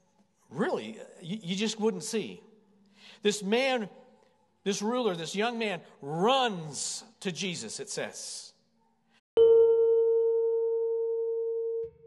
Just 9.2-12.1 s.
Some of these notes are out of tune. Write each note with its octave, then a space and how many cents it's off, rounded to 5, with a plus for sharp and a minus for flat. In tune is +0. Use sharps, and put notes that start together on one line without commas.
A#4 -35